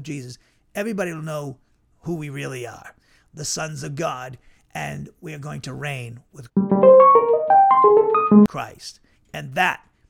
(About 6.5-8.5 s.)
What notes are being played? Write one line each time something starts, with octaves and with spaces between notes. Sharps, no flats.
G3
G3
C5
C#6
A#4
D#5
G5
C6
G#4
A4
D#6
G#3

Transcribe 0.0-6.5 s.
Jesus, everybody will know who we really are the sons of God, and we are going to reign with